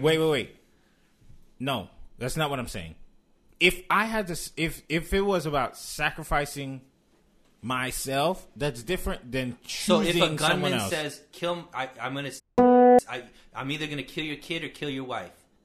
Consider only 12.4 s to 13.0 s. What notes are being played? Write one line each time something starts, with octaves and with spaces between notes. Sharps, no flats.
B3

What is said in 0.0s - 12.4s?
Wait, wait, wait. No, that's not what I'm saying. If I had to, if if it was about sacrificing myself, that's different than choosing So if a someone gunman says kill, I, I'm gonna,